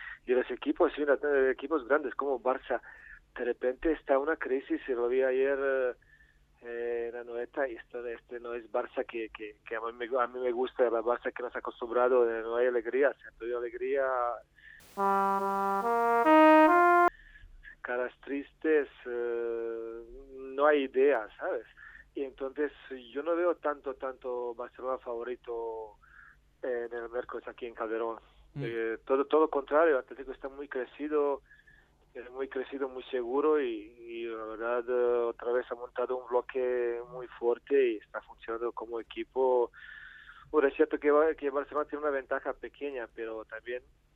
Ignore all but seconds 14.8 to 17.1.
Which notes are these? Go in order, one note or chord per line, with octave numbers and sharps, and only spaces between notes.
G3
G3
A#3
D#4
F4